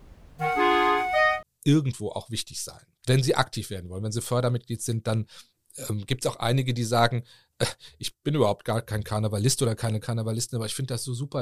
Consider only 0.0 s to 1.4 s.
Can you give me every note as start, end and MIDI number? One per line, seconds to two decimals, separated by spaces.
0.40 0.50 51
0.40 1.36 78
0.57 1.01 62
0.57 1.01 65
0.57 1.01 68
1.14 1.32 75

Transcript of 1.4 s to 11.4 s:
irgendwo auch wichtig sein, wenn sie aktiv werden wollen. Wenn sie Fördermitglied sind, dann ähm, gibt es auch einige, die sagen, äh, ich bin überhaupt gar kein Karnevalist oder keine Karnevalistin, aber ich finde das so super,